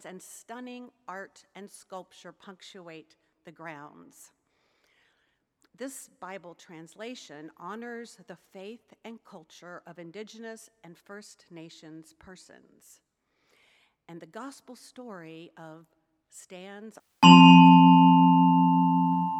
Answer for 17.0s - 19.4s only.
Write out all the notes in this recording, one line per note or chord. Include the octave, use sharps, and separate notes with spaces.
F3 C4 A5 C6 F7